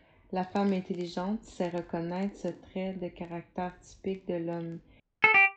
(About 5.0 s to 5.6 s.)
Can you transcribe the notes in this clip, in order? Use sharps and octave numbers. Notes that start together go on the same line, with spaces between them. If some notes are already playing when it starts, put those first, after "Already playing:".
A4
G4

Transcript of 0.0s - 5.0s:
La femme intelligente sait reconnaître ce trait de caractère typique de l'homme